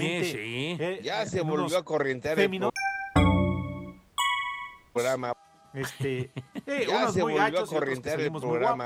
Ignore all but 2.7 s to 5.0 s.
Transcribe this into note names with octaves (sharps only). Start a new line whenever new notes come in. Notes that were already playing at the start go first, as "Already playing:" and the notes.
G5
C2 F#2 F3 D4 C#6
B5 C#6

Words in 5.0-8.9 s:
programa. Este, eh, Ya unos se muy volvió a corrientear el programa.